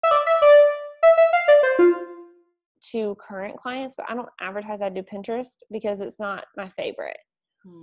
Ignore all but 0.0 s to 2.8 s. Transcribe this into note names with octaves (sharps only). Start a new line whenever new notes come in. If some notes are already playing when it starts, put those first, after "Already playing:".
E5
D5
E5
D5
E5
E5
F5
D5
C5
F4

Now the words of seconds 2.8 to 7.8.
to current clients, but I don't advertise I do Pinterest because it's not my favorite. Hmm.